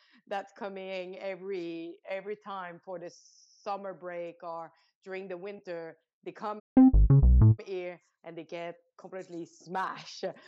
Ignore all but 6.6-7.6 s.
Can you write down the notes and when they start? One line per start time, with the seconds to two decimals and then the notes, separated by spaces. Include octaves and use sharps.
6.77 C4
6.93 G#1
7.10 C#3
7.22 B1
7.41 A2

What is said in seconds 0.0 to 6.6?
that's coming every every time for this summer break or during the winter they come